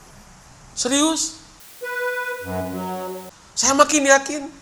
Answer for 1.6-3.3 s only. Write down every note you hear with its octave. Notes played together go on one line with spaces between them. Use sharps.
B4
F#2
F#3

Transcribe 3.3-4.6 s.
Saya makin yakin.